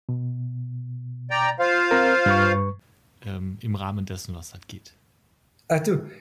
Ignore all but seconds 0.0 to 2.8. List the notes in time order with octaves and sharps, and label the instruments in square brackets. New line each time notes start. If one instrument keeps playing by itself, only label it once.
[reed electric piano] B2
[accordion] D5 G5 A#5
F4 C5 F5
[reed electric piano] C4 A#4
G2 B4 C#6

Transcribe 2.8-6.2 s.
ähm, im Rahmen dessen, was halt geht. Ach du, ja.